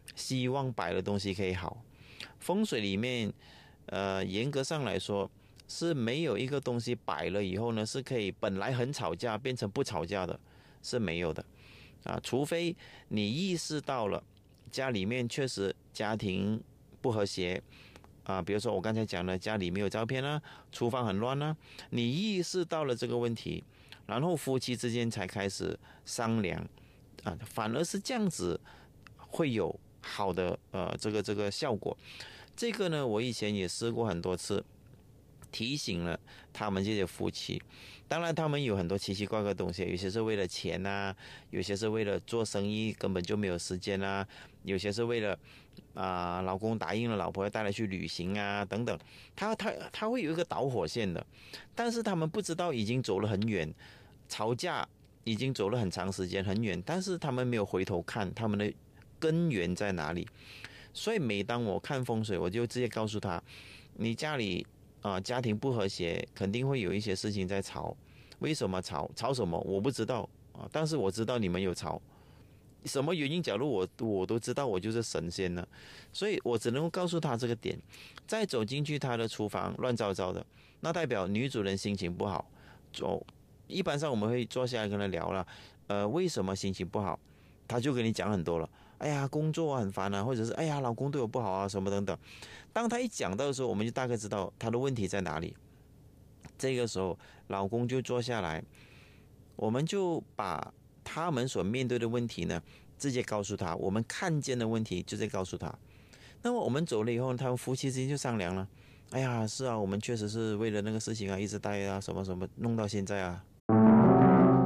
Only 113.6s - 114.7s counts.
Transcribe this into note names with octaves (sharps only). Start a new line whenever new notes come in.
A2 A3
C2
C3 F#3
C2
C3 F#3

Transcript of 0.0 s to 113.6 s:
希望摆的东西可以好。风水里面，呃，严格上来说是没有一个东西摆了以后呢，是可以本来很吵架变成不吵架的，是没有的。啊，除非你意识到了家里面确实家庭不和谐啊，比如说我刚才讲的家里没有照片啊，厨房很乱啊，你意识到了这个问题。然后夫妻之间才开始商量，啊，反而是这样子会有好的呃这个这个效果。这个呢，我以前也试过很多次，提醒了他们这些夫妻。当然，他们有很多奇奇怪怪的东西，有些是为了钱呐，有些是为了做生意根本就没有时间啊，有些是为了啊老公答应了老婆要带他去旅行啊等等，他他他会有一个导火线的，但是他们不知道已经走了很远，吵架已经走了很长时间很远，但是他们没有回头看他们的根源在哪里，所以每当我看风水，我就直接告诉他，你家里。啊，家庭不和谐，肯定会有一些事情在吵。为什么吵？吵什么？我不知道啊。但是我知道你们有吵，什么原因？假如我我都知道，我就是神仙了。所以我只能够告诉他这个点。再走进去他的厨房，乱糟糟的，那代表女主人心情不好。走，一般上我们会坐下来跟他聊了。呃，为什么心情不好？他就跟你讲很多了。哎呀，工作很烦啊，或者是哎呀，老公对我不好啊，什么等等。当他一讲到的时候，我们就大概知道他的问题在哪里。这个时候，老公就坐下来，我们就把他们所面对的问题呢，直接告诉他，我们看见的问题就在告诉他。那么我们走了以后，他们夫妻之间就商量了。哎呀，是啊，我们确实是为了那个事情啊，一直待啊，什么什么，弄到现在啊，